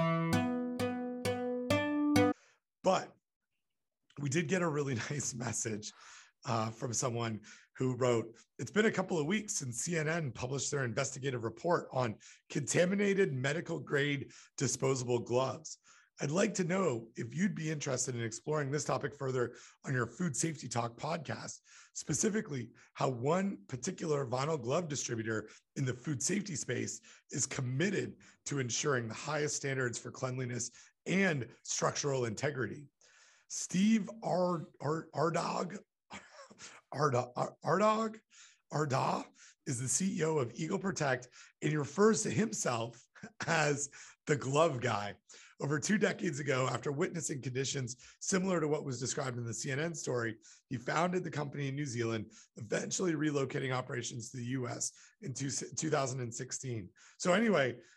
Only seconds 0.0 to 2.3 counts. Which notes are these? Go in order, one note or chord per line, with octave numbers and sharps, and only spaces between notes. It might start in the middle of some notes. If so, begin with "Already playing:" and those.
Already playing: E3
B3
B3
B3
D4
B3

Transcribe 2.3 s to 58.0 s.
But we did get a really nice message uh, from someone who wrote, It's been a couple of weeks since CNN published their investigative report on contaminated medical grade disposable gloves. I'd like to know if you'd be interested in exploring this topic further on your Food Safety Talk podcast, specifically how one particular vinyl glove distributor in the food safety space is committed to ensuring the highest standards for cleanliness and structural integrity. Steve Ard- Ard- Ardog, Ardog, Ardog, Arda is the CEO of Eagle Protect, and he refers to himself as the glove guy. Over two decades ago, after witnessing conditions similar to what was described in the CNN story, he founded the company in New Zealand, eventually relocating operations to the US in two, 2016. So, anyway,